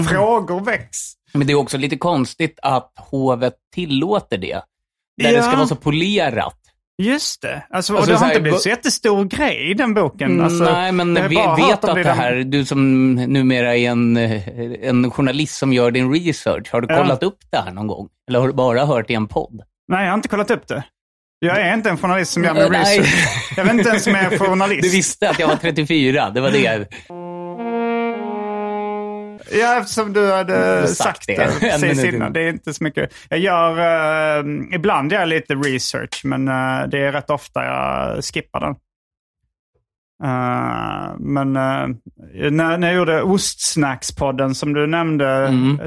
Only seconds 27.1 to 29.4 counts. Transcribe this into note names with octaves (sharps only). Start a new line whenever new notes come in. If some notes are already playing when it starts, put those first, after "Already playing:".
Already playing: F3
A#3
G#3